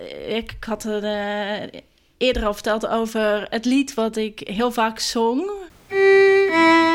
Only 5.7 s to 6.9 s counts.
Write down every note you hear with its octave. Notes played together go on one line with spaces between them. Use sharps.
G4
E4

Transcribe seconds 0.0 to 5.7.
ik had er eh, eerder al verteld over het lied wat ik heel vaak zong.